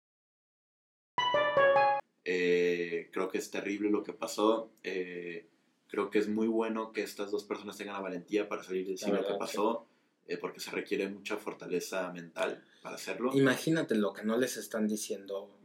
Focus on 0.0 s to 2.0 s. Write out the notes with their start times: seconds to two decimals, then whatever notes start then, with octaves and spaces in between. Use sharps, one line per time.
1.18 B5
1.34 D5
1.57 C#5
1.76 G#5